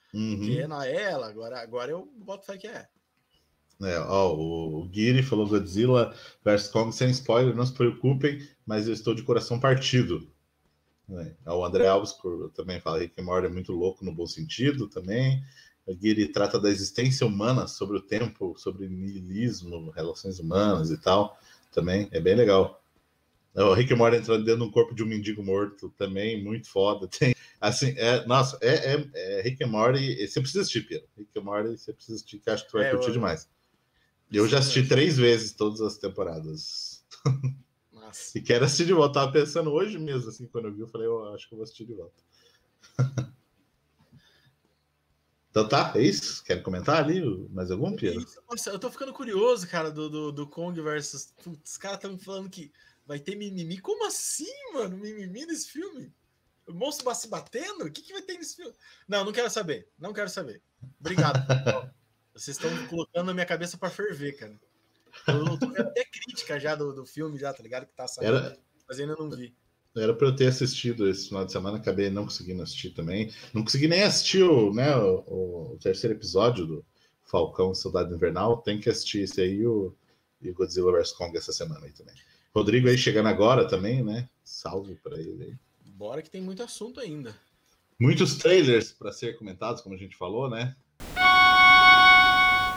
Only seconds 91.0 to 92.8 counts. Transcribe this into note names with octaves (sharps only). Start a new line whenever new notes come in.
F#5 C#6